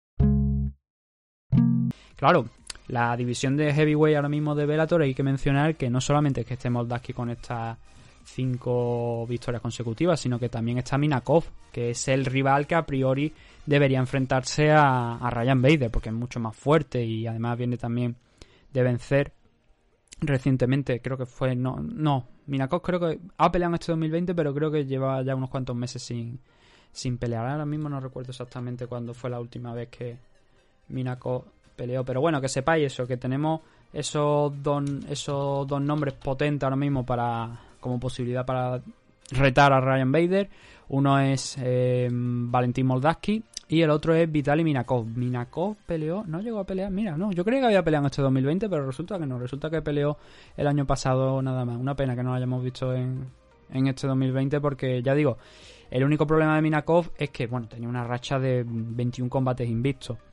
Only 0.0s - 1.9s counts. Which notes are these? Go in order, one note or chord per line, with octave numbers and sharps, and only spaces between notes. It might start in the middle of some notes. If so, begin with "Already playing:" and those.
C#2 C#3 F3 G#3
C3 F3 A#3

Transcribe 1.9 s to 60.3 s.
Claro, la división de heavyweight ahora mismo de Bellator hay que mencionar que no solamente es que esté Moldavsky con estas cinco victorias consecutivas, sino que también está Minakov, que es el rival que a priori debería enfrentarse a, a Ryan Bader, porque es mucho más fuerte y además viene también de vencer recientemente, creo que fue, no, no, Minakov creo que ha peleado en este 2020, pero creo que lleva ya unos cuantos meses sin, sin pelear. Ahora mismo no recuerdo exactamente cuándo fue la última vez que Minakov peleó, pero bueno, que sepáis eso, que tenemos esos dos, esos dos nombres potentes ahora mismo para como posibilidad para retar a Ryan Bader. Uno es eh, Valentín Moldavsky y el otro es Vitaly Minakov. Minakov peleó, no llegó a pelear, mira, no, yo creía que había peleado en este 2020, pero resulta que no, resulta que peleó el año pasado nada más. Una pena que no lo hayamos visto en, en este 2020 porque ya digo, el único problema de Minakov es que, bueno, tenía una racha de 21 combates invictos.